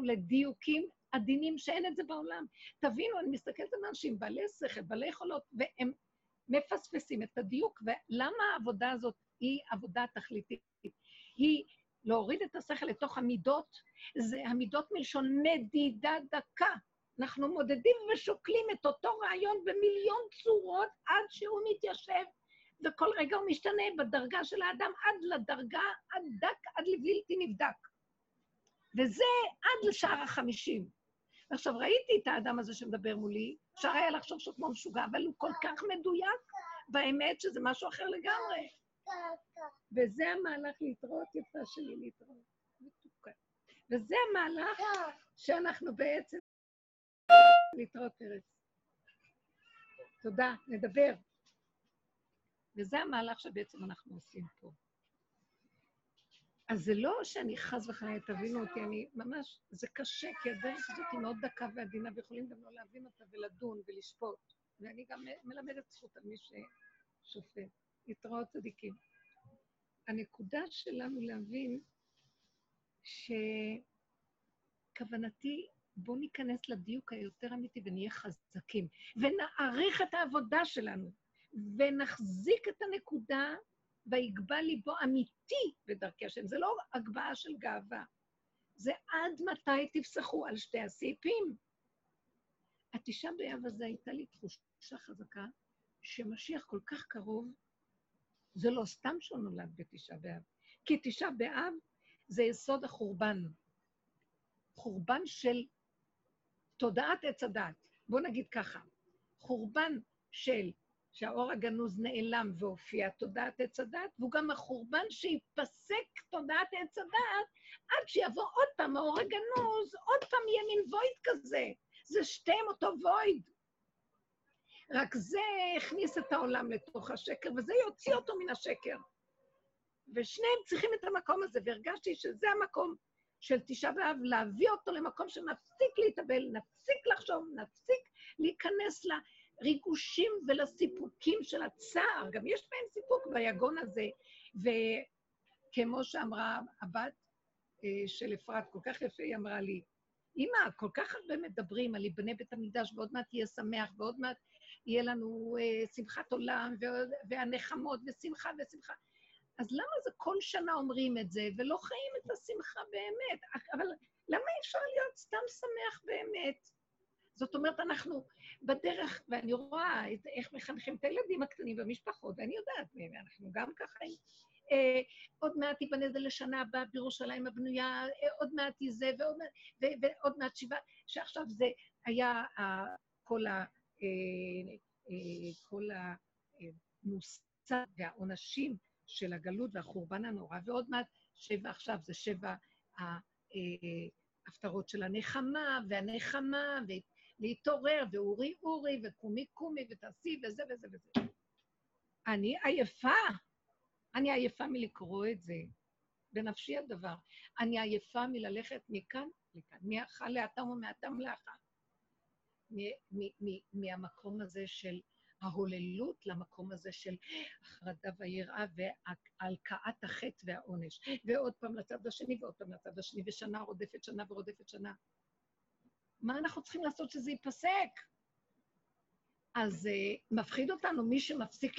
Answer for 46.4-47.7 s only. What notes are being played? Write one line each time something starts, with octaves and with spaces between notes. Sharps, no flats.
F5